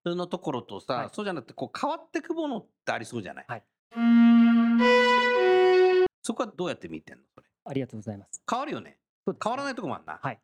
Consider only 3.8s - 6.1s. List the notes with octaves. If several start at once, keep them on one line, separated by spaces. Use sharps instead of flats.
A#3
B4
F#4